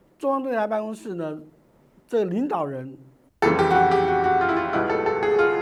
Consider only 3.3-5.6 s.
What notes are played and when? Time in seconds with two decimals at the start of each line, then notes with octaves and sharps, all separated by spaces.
3.42 F2 C#3 E3 G3 C4 A4
3.59 G4
3.71 F#4
3.75 G4
3.91 G4
4.08 F#4
4.24 F#4
4.41 F4
4.49 E4
4.57 F4
4.73 C#2 B2 G3 B3 D#4 E4
4.90 A4
5.06 A4
5.23 G#4
5.39 F4